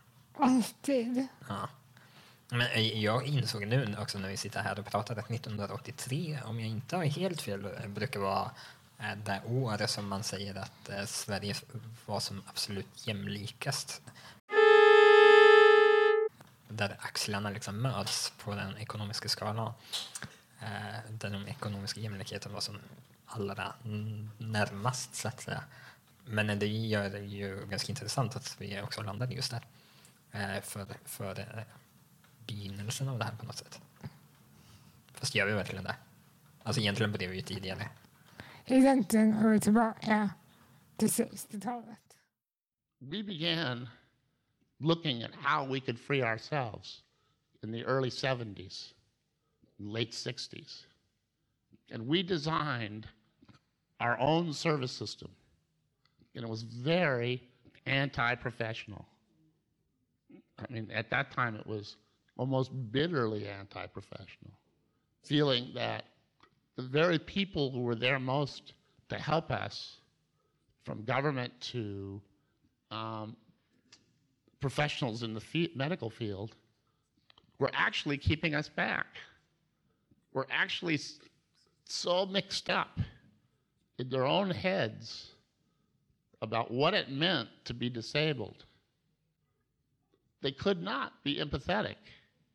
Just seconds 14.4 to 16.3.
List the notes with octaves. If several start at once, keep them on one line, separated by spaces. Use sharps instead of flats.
G#4 A4